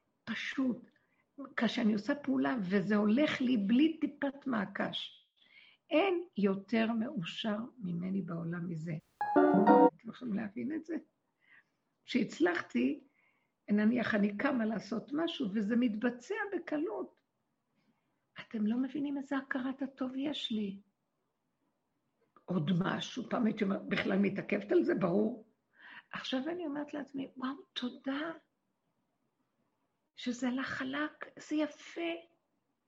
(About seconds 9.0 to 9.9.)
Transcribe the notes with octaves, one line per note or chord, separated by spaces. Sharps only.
G#5
D4 F#4 F5
F#3 G#3
C#4 D#4 B4 F5 F#5 A#5